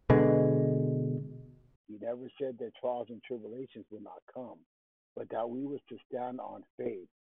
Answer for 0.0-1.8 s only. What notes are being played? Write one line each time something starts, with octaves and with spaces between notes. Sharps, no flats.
B2 D3 G#3